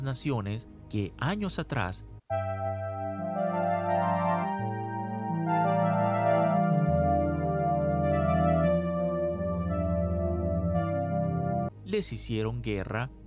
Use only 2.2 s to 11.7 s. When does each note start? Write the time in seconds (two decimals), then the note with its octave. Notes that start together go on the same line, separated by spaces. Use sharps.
2.30 G2 E5 G5
2.47 G2
2.65 G2
2.83 G2
3.00 G2
3.18 F3
3.35 G2 D5 F5
3.53 F3 F5 A5
3.70 F3 F5 A5
3.87 F3 G5 A#5
4.01 G2 A5 C6
4.14 A#5 D6
4.23 F3 A5 C6
4.41 G3 G5 A#5
4.59 A2
4.76 A2
4.93 A2
5.11 A2
5.29 E3
5.46 E3 F5 A5
5.64 G3 D5
5.81 E3 E5
5.99 A2 F5
6.12 E5
6.17 A2
6.25 D5 F5
6.35 E3
6.52 G3
6.70 D3
6.87 E2
7.04 E2
7.23 D3
7.40 G3
7.57 D3
7.75 D3
7.93 E2
8.03 D5
8.10 E2 E5
8.28 E2 D5
8.45 E2 E5
8.63 F3 D5
8.81 F3
8.99 F3
9.16 F3
9.33 G2
9.51 F3
9.58 D5
9.69 G2 E5
9.87 F3
10.04 G2
10.22 F3
10.39 G2
10.57 G2
10.74 E3 D5 F5
10.92 C3
11.10 G3
11.28 F2
11.45 G3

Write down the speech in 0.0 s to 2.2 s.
naciones que años atrás